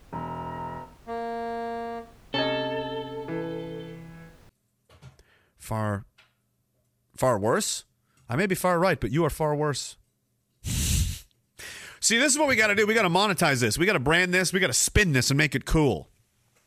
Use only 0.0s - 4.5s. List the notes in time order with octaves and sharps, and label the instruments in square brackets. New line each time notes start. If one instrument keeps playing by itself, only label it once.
[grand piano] E1 [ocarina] A#5
[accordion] A#3
[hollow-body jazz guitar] C3 D#5 [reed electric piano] C#4 A5 G#6 [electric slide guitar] A4
[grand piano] E3